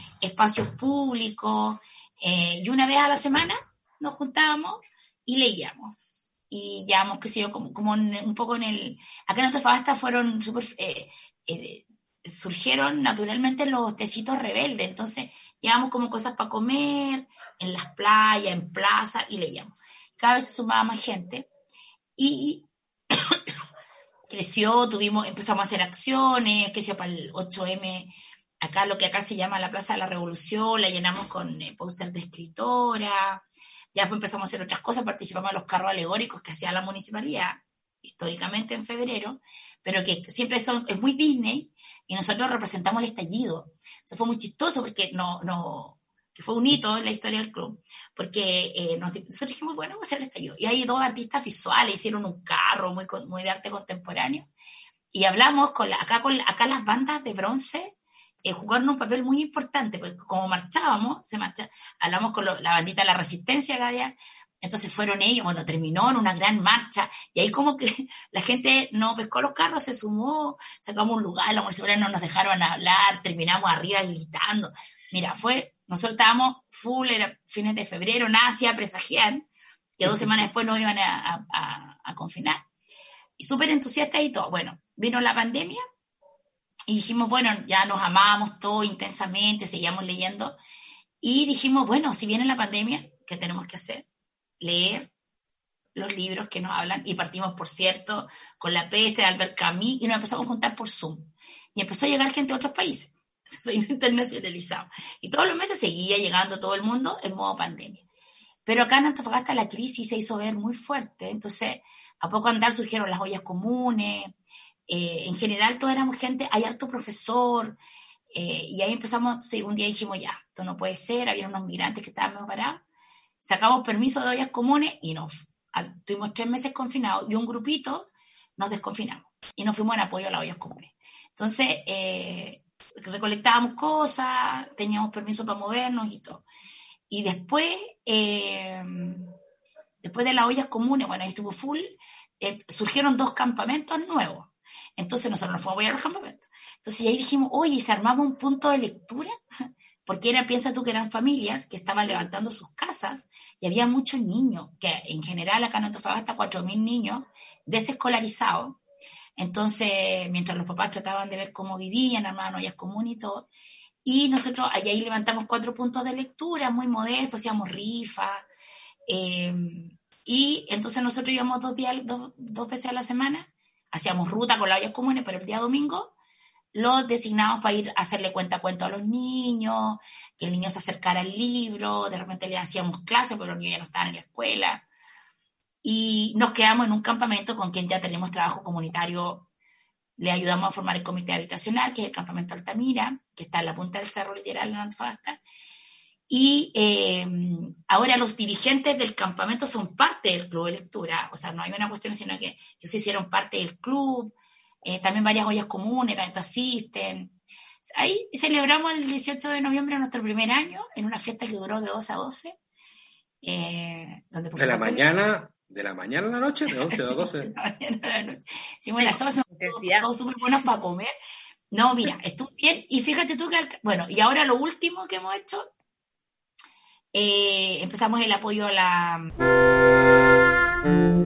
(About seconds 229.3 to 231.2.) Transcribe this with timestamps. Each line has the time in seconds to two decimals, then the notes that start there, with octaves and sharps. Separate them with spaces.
229.40 C3 F4 B4
230.84 D3 F3